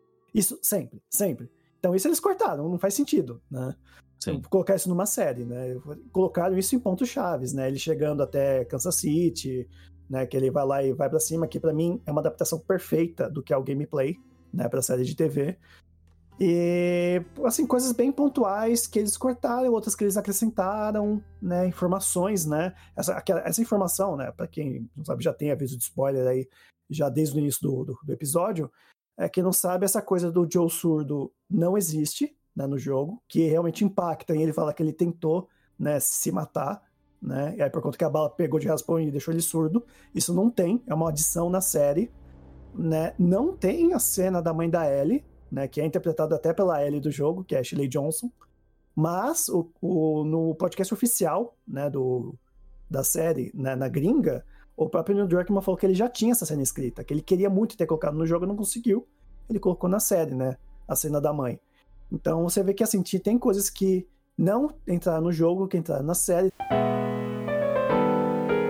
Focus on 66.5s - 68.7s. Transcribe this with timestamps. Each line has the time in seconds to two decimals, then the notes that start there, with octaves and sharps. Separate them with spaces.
66.60 G5
66.70 B2 G#3 B3 E5 F#5
67.48 D5
67.62 C#5
67.76 C5
67.89 D#3 G3 B3 A4 B4
68.49 G#4 A#4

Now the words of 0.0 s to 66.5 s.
Isso sempre, sempre. Então isso eles cortaram, não faz sentido, né? Sim. Colocar isso numa série, né? Colocaram isso em pontos chaves, né? Ele chegando até Kansas City, né? Que ele vai lá e vai para cima, que para mim é uma adaptação perfeita do que é o gameplay, né? Para série de TV. E, assim, coisas bem pontuais que eles cortaram, outras que eles acrescentaram, né? Informações, né? Essa, aquela, essa informação, né? Para quem não sabe, já tem aviso de spoiler aí, já desde o início do, do, do episódio. É, quem não sabe, essa coisa do Joe surdo não existe né, no jogo, que realmente impacta em ele falar que ele tentou né, se matar, né? E aí, por conta que a bala pegou de raspão e deixou ele surdo, isso não tem, é uma adição na série, né? Não tem a cena da mãe da Ellie, né? Que é interpretada até pela Ellie do jogo, que é Ashley Johnson. Mas o, o, no podcast oficial, né, do, da série, né, na gringa, o próprio Neil Druckmann falou que ele já tinha essa cena escrita, que ele queria muito ter colocado no jogo e não conseguiu. Ele colocou na série, né? A cena da mãe. Então você vê que assim, tem coisas que não entrar no jogo, que entrar na série.